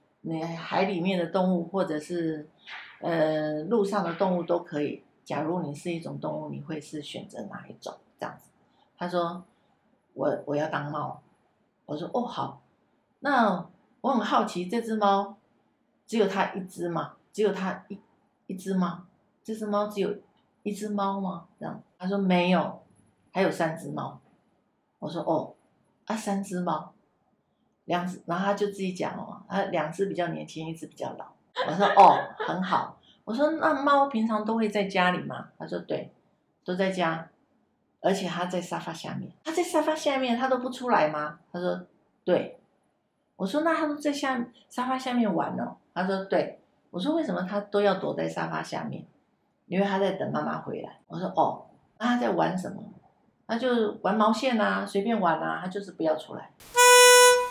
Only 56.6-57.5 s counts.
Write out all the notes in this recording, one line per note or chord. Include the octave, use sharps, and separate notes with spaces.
B4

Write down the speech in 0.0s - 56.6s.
那海里面的动物，或者是呃路上的动物都可以。假如你是一种动物，你会是选择哪一种？这样子，他说我我要当猫。我说哦好，那我很好奇，这只猫只有它一只吗？只有它一一只吗？这只猫只有一只猫吗？这样，他说没有，还有三只猫。我说哦啊，三只猫。两只，然后他就自己讲哦，啊，两只比较年轻，一只比较老。我说哦，很好。我说那猫平常都会在家里吗？他说对，都在家，而且它在沙发下面。它在沙发下面，它都不出来吗？他说对。我说那他都在下沙发下面玩哦。他说对。我说为什么他都要躲在沙发下面？因为他在等妈妈回来。我说哦，那他在玩什么？他就玩毛线啊，随便玩啊，他就是不要出来。